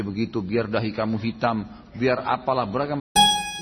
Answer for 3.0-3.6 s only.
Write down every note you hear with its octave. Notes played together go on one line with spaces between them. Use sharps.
G#5